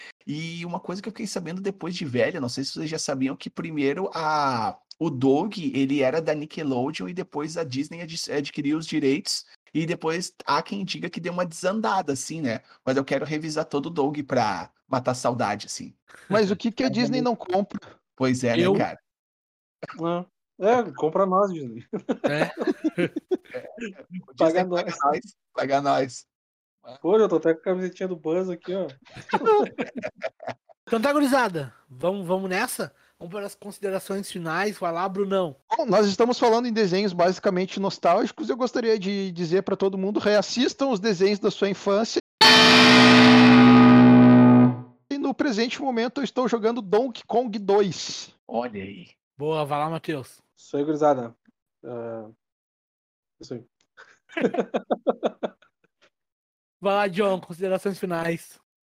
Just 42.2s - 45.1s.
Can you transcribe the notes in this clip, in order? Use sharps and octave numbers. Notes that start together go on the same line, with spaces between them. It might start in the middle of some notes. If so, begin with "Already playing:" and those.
B2 A4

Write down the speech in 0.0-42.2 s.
E uma coisa que eu fiquei sabendo depois de velho, não sei se vocês já sabiam, que primeiro a. O Doug, ele era da Nickelodeon e depois a Disney ad- adquiriu os direitos. E depois há quem diga que deu uma desandada, assim, né? Mas eu quero revisar todo o Doug pra matar saudade, assim. Mas o que, que a Disney não compra? Pois é, Eu- né, cara? Ah, É, compra nós, Disney. É. Paga Disney paga nós. Paga nós. Pô, eu tô até com a camisetinha do Buzz aqui, ó. Então tá, gurizada. Vamos, vamos nessa? Vamos para as considerações finais. Vai lá, Brunão. Bom, nós estamos falando em desenhos basicamente nostálgicos. Eu gostaria de dizer para todo mundo: reassistam os desenhos da sua infância.